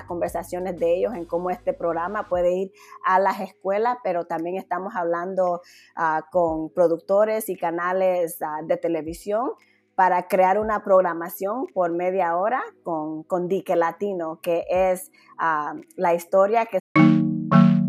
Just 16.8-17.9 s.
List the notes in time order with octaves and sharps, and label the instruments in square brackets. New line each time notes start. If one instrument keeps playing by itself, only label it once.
[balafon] D#3 F#3 A#3 D#4
D#3 F#3 A#3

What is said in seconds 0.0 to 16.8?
conversaciones de ellos en cómo este programa puede ir a las escuelas, pero también estamos hablando ah, con productores y canales ah, de televisión para crear una programación por media hora con, con Dique Latino, que es ah, la historia que